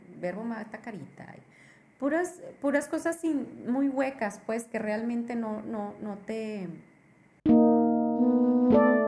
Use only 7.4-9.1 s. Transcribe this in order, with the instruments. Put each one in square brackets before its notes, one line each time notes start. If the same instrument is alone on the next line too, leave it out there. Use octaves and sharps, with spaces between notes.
[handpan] A#3 D#4
[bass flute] B3
[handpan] A3 A4 D5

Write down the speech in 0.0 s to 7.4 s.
verbo mata carita. Puras, puras cosas muy huecas, pues, que realmente no, no, no te,